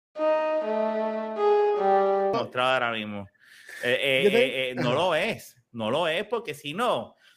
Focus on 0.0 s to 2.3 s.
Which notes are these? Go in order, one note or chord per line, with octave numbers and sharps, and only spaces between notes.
D#4
A3
G#4
G3